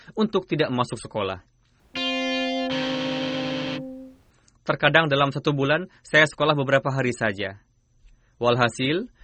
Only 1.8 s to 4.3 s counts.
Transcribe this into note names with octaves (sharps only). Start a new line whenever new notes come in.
C4 F4
D3 D#3